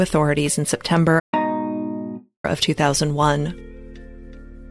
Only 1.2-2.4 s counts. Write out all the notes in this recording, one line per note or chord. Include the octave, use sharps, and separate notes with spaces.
G#2 B2 D#4 A#5